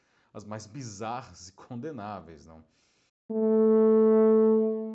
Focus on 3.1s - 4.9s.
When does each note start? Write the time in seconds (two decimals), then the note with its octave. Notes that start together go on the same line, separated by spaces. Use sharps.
3.31 A3